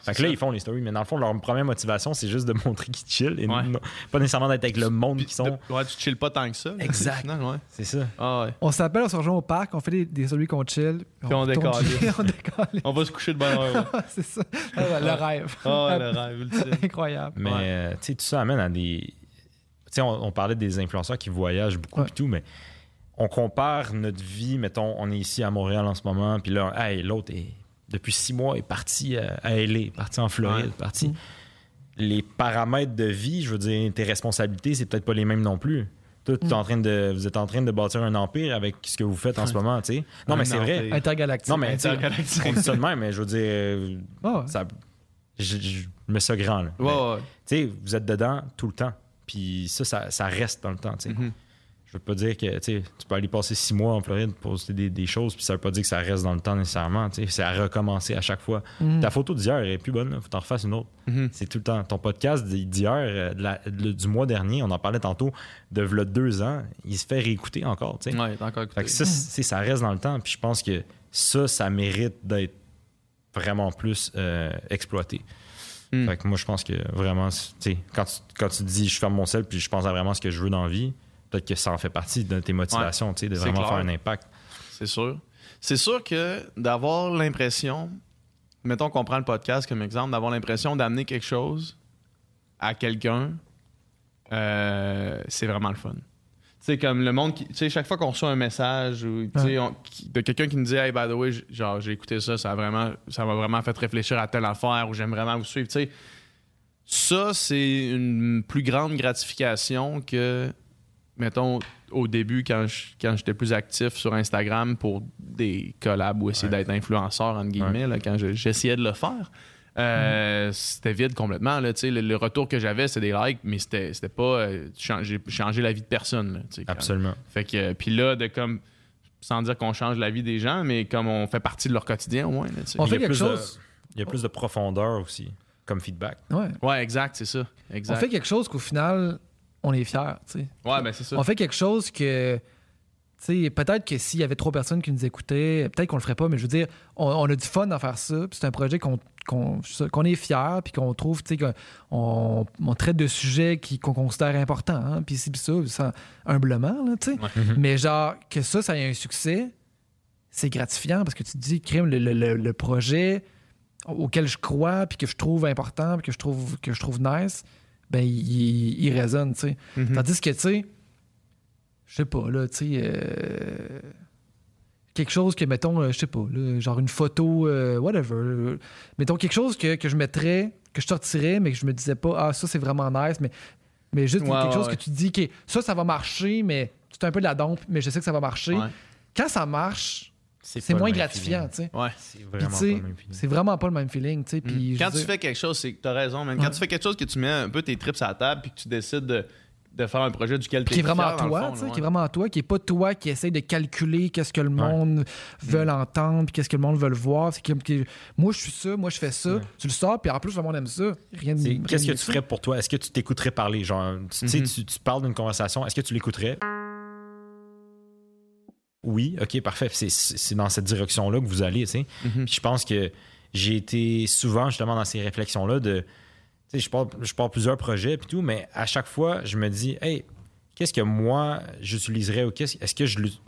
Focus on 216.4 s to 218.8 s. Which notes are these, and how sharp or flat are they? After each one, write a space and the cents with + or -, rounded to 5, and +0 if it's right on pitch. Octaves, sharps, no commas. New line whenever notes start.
G#3 -5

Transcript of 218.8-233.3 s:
Oui, ok, parfait. C'est- dans cette direction-là que vous allez, tu sais. Puis je pense que j'ai été souvent justement dans ces réflexions-là de. Je pars, je pars plusieurs projets puis tout, mais à chaque fois, je me dis, hey, qu'est-ce que moi j'utiliserais ou qu'est-ce est-ce que je